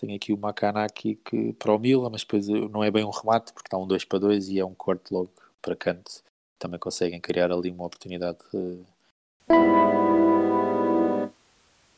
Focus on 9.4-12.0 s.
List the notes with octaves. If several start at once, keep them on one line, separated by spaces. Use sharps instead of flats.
G#2 G3 B3 E4 B5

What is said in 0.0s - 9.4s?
Tenho aqui o Makanaki que, para o Mila, mas depois não é bem um remate, porque está um 2 para 2 e é um corte logo para canto. Também conseguem criar ali uma oportunidade, uh,